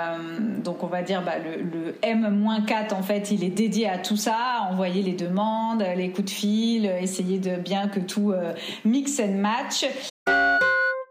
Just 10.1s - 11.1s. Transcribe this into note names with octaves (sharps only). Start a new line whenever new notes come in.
C#4 G4 F5 F#6
C5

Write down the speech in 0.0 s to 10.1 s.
donc on va dire bah, le, le M-4 en fait, il est dédié à tout ça, envoyer les demandes, les coups de fil, essayer de bien que tout euh, mix and match.